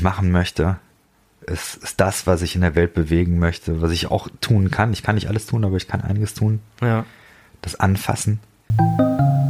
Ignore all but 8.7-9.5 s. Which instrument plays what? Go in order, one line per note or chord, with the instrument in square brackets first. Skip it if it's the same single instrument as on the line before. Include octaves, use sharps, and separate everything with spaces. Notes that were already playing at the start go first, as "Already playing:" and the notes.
Already playing: [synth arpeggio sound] A2
E3 G5
C4 D#5
C#3 F5